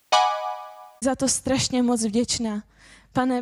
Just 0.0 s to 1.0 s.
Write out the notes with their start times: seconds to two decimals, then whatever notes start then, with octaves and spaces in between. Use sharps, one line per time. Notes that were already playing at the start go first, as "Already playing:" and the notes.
0.12 D#5 F#5 G#5 B5 D6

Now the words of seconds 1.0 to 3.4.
za to strašně moc vděčná. Pane,